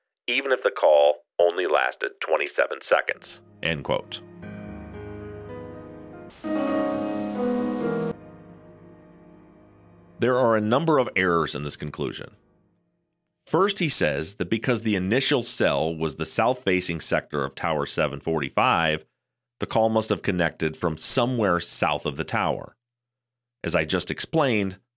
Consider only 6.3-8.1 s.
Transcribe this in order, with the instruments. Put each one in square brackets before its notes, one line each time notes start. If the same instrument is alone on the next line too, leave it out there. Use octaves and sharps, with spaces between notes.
[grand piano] G#2 [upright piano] D#4
[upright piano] C#4
[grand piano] G#2 [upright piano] D#4
[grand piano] G#2
G#2
[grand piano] G#2 [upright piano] B3
[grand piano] G#2
[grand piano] E3 [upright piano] A#3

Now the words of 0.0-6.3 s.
even if the call only lasted 27 seconds. End quote.